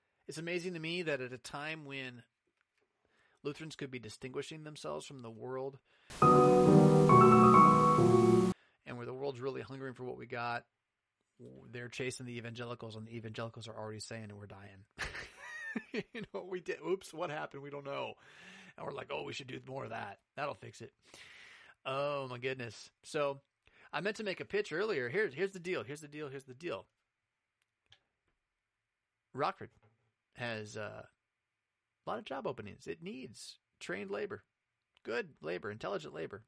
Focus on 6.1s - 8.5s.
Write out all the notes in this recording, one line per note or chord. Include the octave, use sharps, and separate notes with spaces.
D3 F#3 B3 D#6
D#3 G3 B3
B2 F#3 A3 C#6
E6
E6
D#6
D#3 G#3 B3 C#6
A#2 F#3 A3